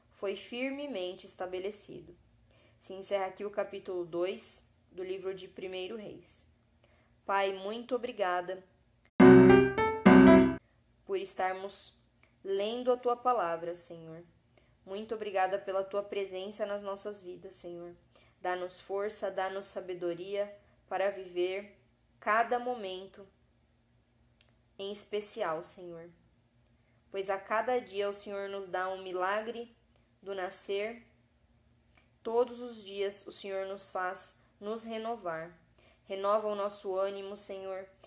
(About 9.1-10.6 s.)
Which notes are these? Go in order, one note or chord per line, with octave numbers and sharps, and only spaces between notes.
C2 C3 F#3 F#4
G4
A4
C2 C3 F#3 F#4
E4